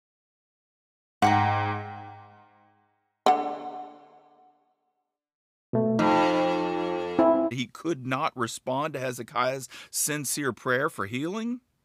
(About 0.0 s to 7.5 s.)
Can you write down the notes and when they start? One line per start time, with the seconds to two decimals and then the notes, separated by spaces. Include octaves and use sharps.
1.22 G#2 F#5 G5 A#5
3.26 D3 F#5
5.73 B2 A3
5.99 F2 D#4
7.19 C4 E4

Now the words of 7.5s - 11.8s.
he could not respond to Hezekiah's sincere prayer for healing?